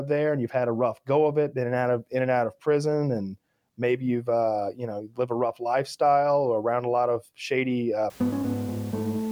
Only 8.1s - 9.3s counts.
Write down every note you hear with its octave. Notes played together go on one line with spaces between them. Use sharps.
G#2 B3
C#4
G#2 B3
G#2
G#2 A3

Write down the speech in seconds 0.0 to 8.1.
there and you've had a rough go of it, been in and out of in and out of prison, and maybe you've uh, you know live a rough lifestyle or around a lot of shady uh,